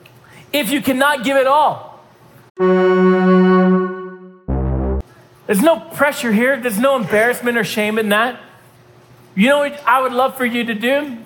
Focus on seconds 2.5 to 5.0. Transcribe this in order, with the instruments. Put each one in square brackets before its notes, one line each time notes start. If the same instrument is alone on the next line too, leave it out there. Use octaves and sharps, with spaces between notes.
[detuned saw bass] F#3 [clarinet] F#4
[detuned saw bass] C2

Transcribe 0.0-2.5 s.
If you cannot give it all,